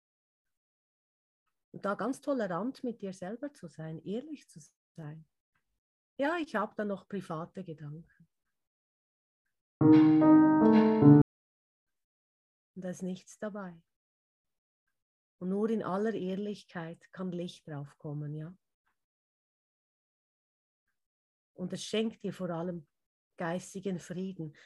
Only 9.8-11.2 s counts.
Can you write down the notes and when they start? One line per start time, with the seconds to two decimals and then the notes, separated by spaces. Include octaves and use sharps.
9.81 D#3
10.21 D#4
10.61 A3
11.02 D3